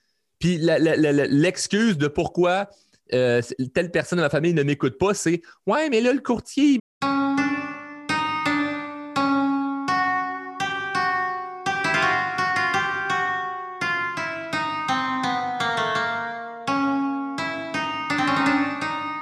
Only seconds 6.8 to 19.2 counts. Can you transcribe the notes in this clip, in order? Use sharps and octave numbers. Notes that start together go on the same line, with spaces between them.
C#4
D4
D#4
D4
C#4
F#4
G4
F#4
G4
E4
F4
F#4
F#4
F4
G4
F#4
F4
E4
D#4
C4
B3
A#3
A3
A#3
C#4
E4
D#4
D4
C4
C#4
D#4
D4
D#4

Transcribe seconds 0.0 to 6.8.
Puis l'excuse de pourquoi telle personne de ma famille ne m'écoute pas, c'est Ouais, mais là, le courtier, il